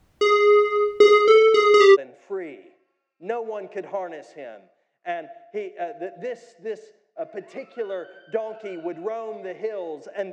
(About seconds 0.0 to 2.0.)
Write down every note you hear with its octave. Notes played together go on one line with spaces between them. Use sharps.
G#4
G#4
A4
G#4
G#4
G4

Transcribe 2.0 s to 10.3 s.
and free. No one could harness him. And he, uh, this, this uh, particular donkey would roam the hills and